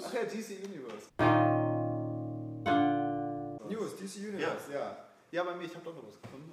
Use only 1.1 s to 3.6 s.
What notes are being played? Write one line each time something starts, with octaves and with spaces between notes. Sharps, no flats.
A#2 D#3 C#4 F4
D3 F4 F#5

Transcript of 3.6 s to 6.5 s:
war's. News, DC Ja, Universe. ja. Ja, bei mir, ich habe doch noch was gefunden.